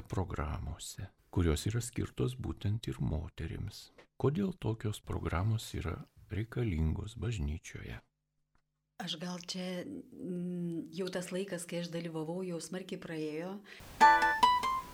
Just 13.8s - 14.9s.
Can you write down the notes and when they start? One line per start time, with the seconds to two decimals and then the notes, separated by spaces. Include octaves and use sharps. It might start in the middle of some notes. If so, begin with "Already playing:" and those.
14.00 E4 B4 D5 A5
14.22 A5
14.43 B5
14.63 C6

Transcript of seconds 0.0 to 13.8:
programuose, kurios yra skirtos būtent ir moterims. Kodėl tokios programos yra reikalingos bažnyčioje? Aš gal čia mm, jau tas laikas, kai aš dalyvavau, jau smarkiai praėjo,